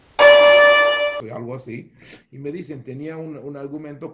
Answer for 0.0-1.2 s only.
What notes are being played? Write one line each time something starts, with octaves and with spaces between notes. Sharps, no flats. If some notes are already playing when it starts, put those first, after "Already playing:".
D5